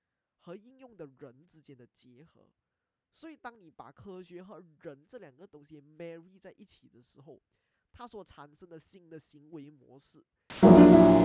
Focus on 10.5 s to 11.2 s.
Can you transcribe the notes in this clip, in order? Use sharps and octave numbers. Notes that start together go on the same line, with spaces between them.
A#1 A#2 F#3 E4
D4
E4